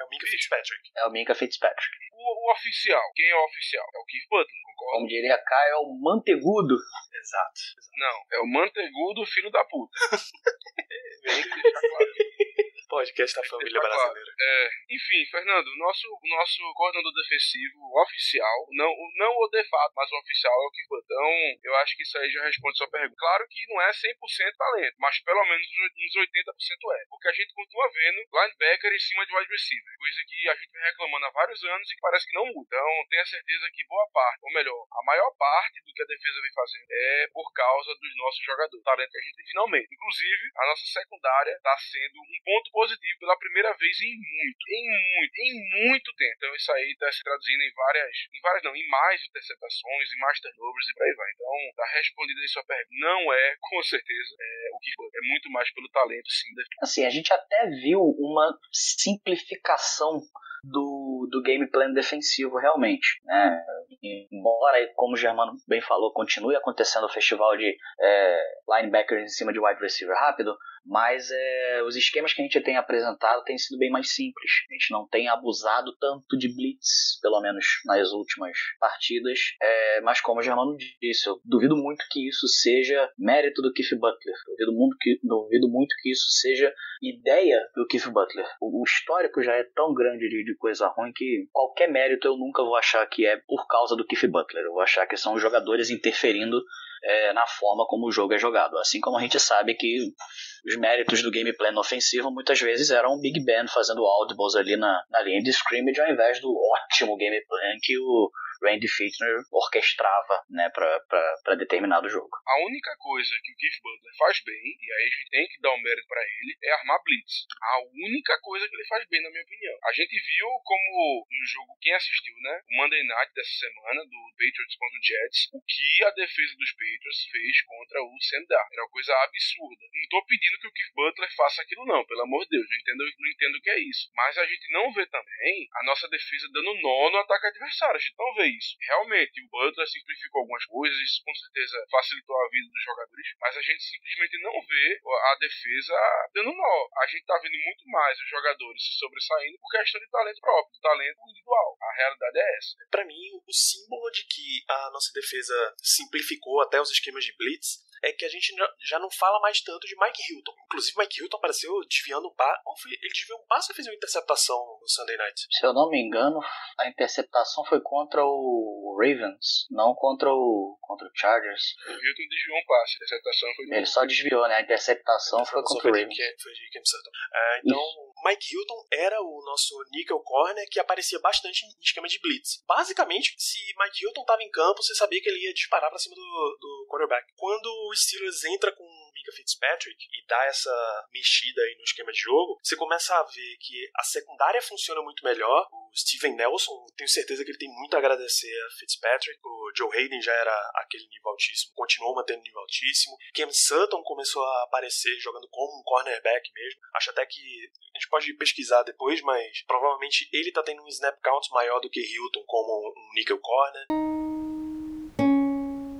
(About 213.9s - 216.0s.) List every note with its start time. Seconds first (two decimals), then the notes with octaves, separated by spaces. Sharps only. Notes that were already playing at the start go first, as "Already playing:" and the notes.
Already playing: D#4
215.19 C#4